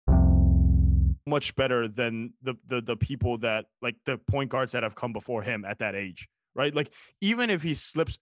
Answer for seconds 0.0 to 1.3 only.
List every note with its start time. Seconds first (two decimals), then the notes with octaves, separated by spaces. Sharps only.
0.08 C2 F2 C3